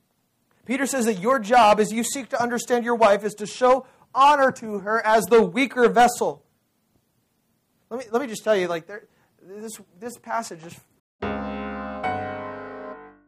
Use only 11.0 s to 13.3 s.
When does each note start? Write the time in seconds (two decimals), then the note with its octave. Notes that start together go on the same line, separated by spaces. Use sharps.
11.22 C#2 G#3 C4
12.03 G1 F#5